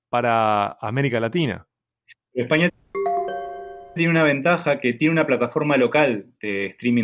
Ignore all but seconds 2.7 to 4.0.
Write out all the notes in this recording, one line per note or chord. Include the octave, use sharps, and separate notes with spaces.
G4
F5
F#4
C#5